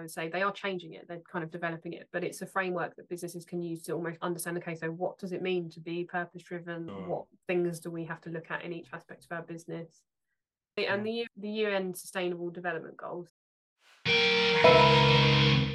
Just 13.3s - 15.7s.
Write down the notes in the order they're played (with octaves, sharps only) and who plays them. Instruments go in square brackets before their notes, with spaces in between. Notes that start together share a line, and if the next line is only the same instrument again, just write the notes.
[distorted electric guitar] F#3 G5 [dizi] A#4
[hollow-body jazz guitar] C#2 E5 [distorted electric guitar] D#3 C4 [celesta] B4 B5 D#7